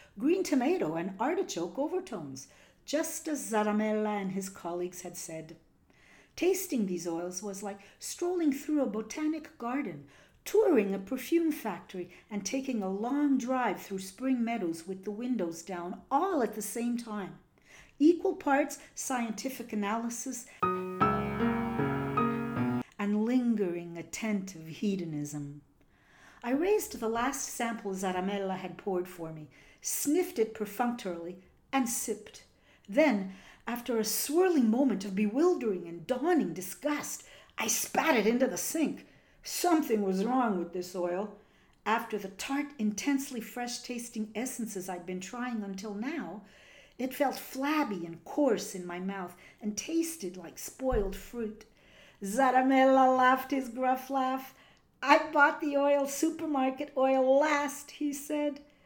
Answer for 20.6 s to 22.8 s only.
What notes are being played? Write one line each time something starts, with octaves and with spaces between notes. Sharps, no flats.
F#3 D#6
C#2 E6
A#3
C#3
A#3 D#6
B2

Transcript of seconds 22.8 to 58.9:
and lingering attentive hedonism. I raised the last sample Zaramella had poured for me, sniffed it perfunctorily, and sipped. Then, after a swirling moment of bewildering and dawning disgust, I spat it into the sink. Something was wrong with this oil. After the tart, intensely fresh tasting essences I'd been trying until now, it felt flabby and coarse in my mouth and tasted like spoiled fruit. Zaramella laughed his gruff laugh. I bought the oil supermarket oil last, he said,